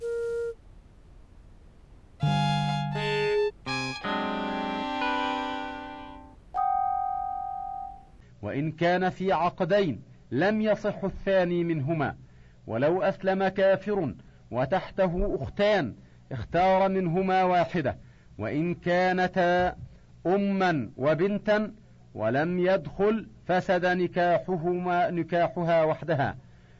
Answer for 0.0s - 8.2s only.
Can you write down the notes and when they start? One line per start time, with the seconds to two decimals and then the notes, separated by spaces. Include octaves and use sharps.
0.01 A#4
2.23 D3 G3 F5 G#5
2.95 G#3 A5
3.66 C3 G#5 D6
4.04 F#3 G#3 C4 D4 G4
5.01 B4
6.54 F#5 G5 D#6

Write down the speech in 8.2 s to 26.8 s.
وإن كان في عقدين لم يصح الثاني منهما. ولو أسلم كافر وتحته أختان اختار منهما واحدة وإن كانتا أما وبنتا ولم يدخل فسد نكاحهما نكاحها وحدها.